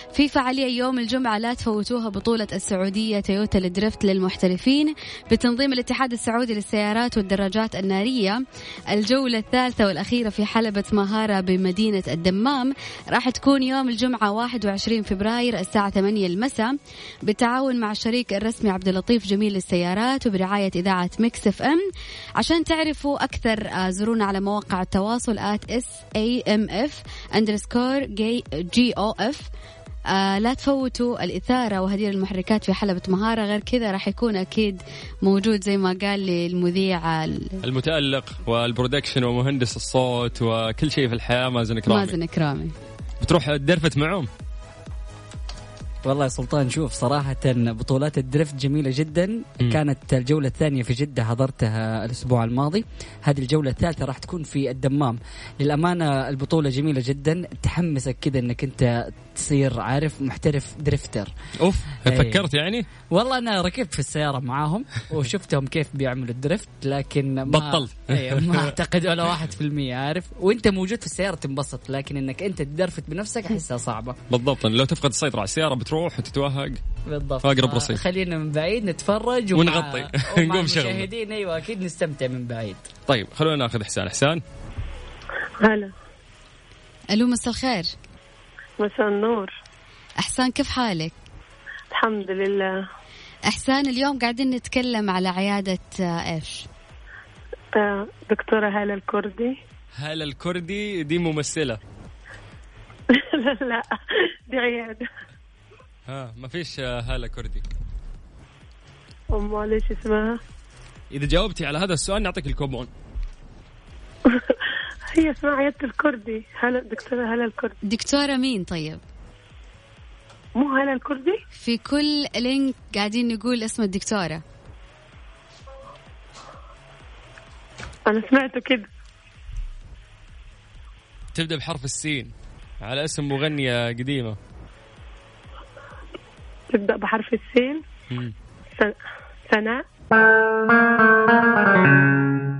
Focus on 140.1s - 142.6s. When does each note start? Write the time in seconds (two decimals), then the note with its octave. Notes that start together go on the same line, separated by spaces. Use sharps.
140.11 A3
140.69 A#3
140.99 A3
141.28 A#3
141.42 A#3
141.56 G#3
141.66 G3
141.75 F#3
141.85 C#3